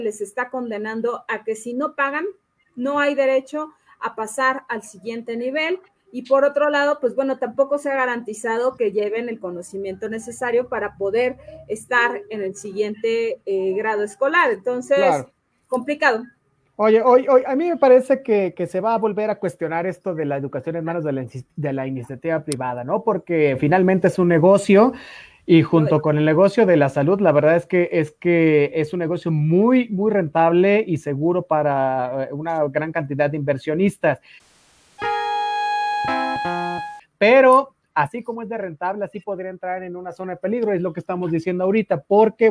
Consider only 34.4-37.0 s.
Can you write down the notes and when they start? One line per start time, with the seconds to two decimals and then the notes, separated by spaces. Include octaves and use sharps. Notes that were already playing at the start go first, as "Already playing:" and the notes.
35.02 G#4 A#4 G#5 A#5
36.08 C4 E4
36.45 F3